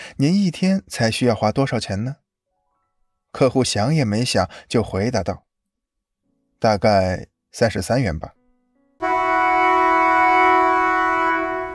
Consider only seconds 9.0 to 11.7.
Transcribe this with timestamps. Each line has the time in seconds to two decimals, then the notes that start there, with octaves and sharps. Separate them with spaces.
9.02 E4 F#4